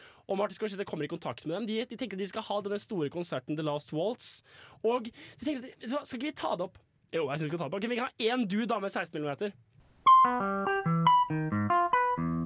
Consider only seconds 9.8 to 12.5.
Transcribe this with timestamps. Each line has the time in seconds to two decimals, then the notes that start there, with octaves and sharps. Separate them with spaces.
10.06 C6
10.25 B3
10.40 G3
10.67 G4
10.86 E3
11.07 B5
11.30 D#3
11.52 G#2
11.70 F4
11.93 B4
12.18 E2